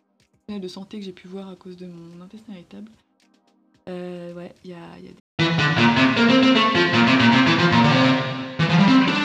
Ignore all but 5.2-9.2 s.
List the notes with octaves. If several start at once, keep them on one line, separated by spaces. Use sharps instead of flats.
E3
D3
A#2
C3
A#3
C4
C4
A3
F3
A#2
C3
A#2
C3
E3
F3
A#2
D3
C3
E3
F3
G3
C4
D4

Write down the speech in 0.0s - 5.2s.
de santé que j'ai pu voir à cause de mon intestin irritable. Euh, ouais, il y a,